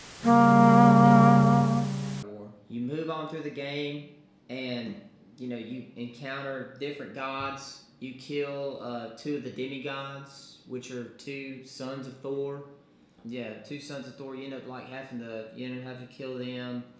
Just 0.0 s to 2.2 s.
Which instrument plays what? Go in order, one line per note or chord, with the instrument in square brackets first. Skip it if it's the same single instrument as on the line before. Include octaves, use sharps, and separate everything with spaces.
[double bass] C#3 G3 [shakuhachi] A#3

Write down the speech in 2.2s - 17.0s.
of War. You move on through the game, and you know you encounter different gods. You kill uh, two of the demigods, which are two sons of Thor. Yeah, two sons of Thor. You end up like having to you end up having to kill them.